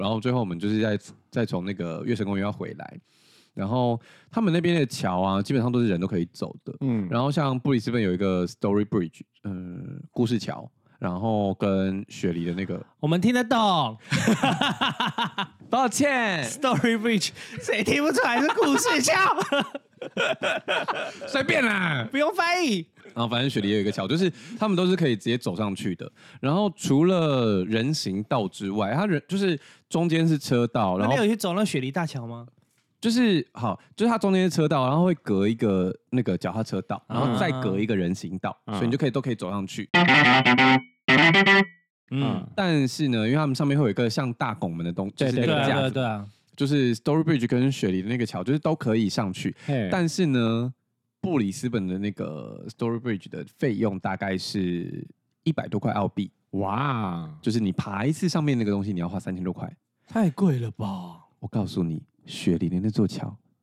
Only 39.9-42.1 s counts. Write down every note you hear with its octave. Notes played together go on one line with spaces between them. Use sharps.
F3
C3
D3
B2
C3
B2
C3
C3
D3
E3
G3
G3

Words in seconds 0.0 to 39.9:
然后最后我们就是在再从那个月神公园要回来，然后他们那边的桥啊，基本上都是人都可以走的。嗯，然后像布里斯本有一个 Story Bridge，嗯，故事桥，然后跟雪梨的那个，我们听得懂。抱歉，Story Bridge，谁听不出来是故事桥？随便啦，不用翻译。然后反正雪梨有一个桥，就是他们都是可以直接走上去的。然后除了人行道之外，它人就是中间是车道。然后你有去走那雪梨大桥吗？就是好，就是它中间是车道，然后会隔一个那个脚踏车道，然后再隔一个人行道，嗯、所以你就可以都可以走上去。